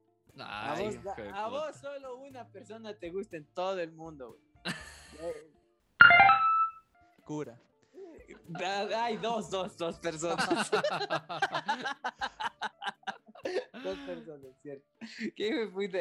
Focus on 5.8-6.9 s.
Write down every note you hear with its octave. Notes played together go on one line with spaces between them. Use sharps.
F6
F5
G5
E6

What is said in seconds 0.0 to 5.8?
A, vos, a vos solo una persona te gusta en todo el mundo. Eh,